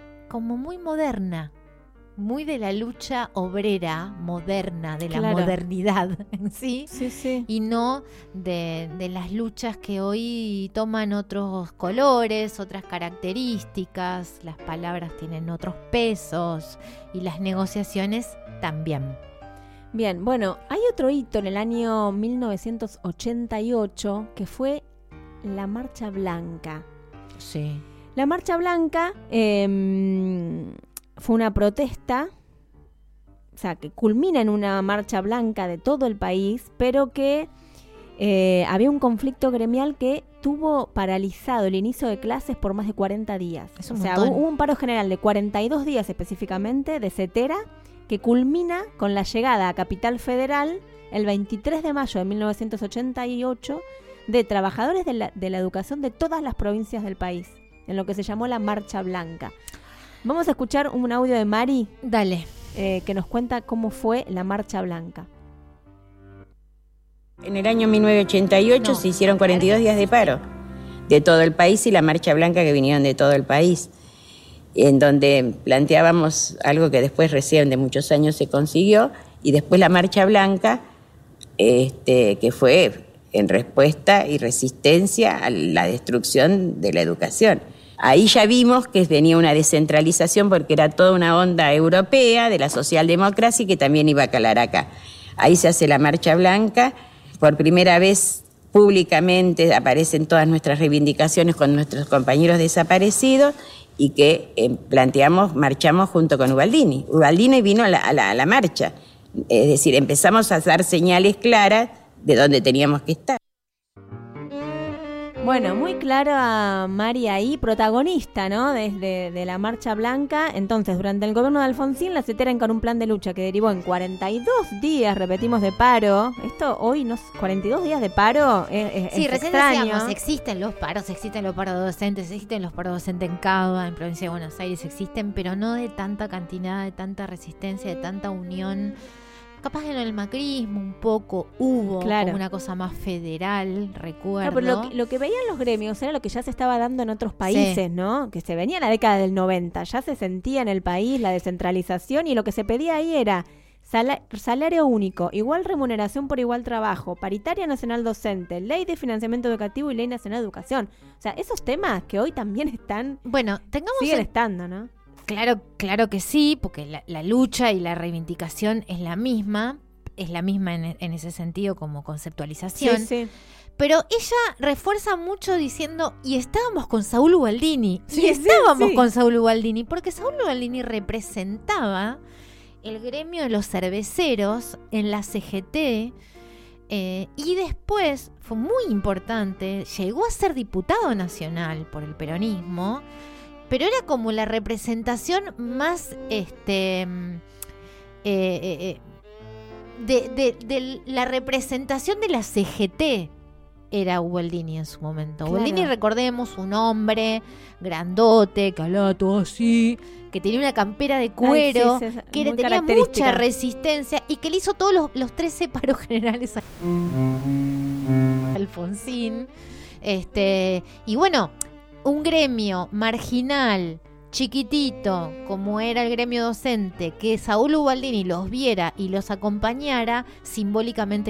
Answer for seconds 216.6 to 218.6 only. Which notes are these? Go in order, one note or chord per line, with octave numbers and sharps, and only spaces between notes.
F3
C3
C#3
C3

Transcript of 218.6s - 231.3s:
Alfonsín. Este, y bueno, un gremio marginal chiquitito, como era el gremio docente, que Saúl Ubaldini los viera y los acompañara, simbólicamente